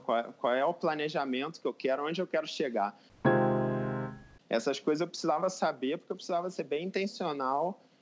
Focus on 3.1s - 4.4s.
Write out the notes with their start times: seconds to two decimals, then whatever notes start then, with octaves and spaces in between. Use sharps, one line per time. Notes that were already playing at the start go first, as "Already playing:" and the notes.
3.25 C3 D#3 G#3 C4 F4 G#6